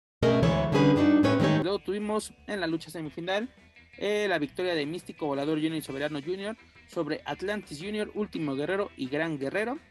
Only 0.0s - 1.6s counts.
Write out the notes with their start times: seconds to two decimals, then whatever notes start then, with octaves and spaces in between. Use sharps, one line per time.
0.22 B2 A3 C#4 G#4 A#4 D#5
0.43 D2 E3 G#3 A4 C#5
0.72 D3 G3 C#4 G#4 B4
0.96 G2 D4 D#4 F#4
1.23 A2 C4 C#4 B4 C#5
1.40 D#3 G#3 A3 G4 C#5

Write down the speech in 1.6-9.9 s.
Luego tuvimos en la lucha semifinal eh, la victoria de Místico Volador Junior y Soberano Junior sobre Atlantis Junior, Último Guerrero y Gran Guerrero.